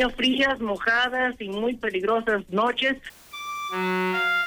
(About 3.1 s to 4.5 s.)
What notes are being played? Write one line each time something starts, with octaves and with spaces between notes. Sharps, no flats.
D6
F#3
F5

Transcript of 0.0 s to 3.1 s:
Frías, mojadas y muy peligrosas noches.